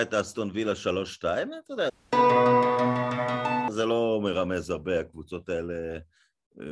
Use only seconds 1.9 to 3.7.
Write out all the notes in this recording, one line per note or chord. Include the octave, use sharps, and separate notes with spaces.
B3 B4
B2
B3
B2
B2
B3
B2
B3
A5